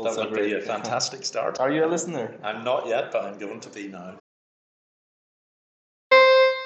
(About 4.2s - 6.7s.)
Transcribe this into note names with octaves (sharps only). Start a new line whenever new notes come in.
C5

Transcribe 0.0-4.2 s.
That So would be a fantastic start. Are you a listener? I'm not yet, but I'm going to be now.